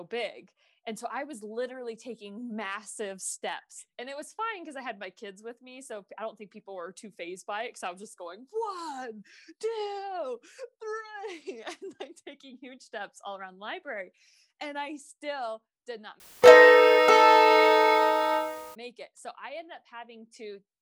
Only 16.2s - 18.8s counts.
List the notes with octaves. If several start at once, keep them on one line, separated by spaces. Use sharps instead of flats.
D#4 A4 B4 C5 D#5
A4